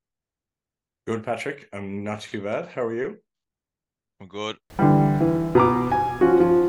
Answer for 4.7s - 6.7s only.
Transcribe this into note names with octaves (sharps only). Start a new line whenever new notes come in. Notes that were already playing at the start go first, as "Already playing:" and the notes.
D3 E3 G3
E3
B2 A#5 D6
G#5
F3 C#4 F#4
F3